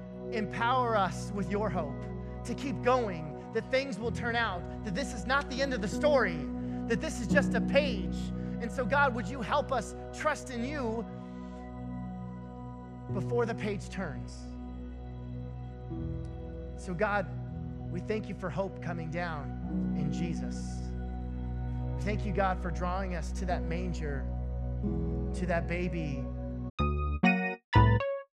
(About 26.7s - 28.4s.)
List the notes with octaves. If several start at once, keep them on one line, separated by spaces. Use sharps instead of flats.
D2 D#6
F#3 A#3 F#5 A#6 D#7
C2 A2 B4 A#5 B5 A6
C#5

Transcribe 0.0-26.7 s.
empower us with your hope to keep going, that things will turn out, that this is not the end of the story, that this is just a page. And so, God, would you help us trust in you before the page turns? So, God, we thank you for hope coming down in Jesus. Thank you, God, for drawing us to that manger, to that baby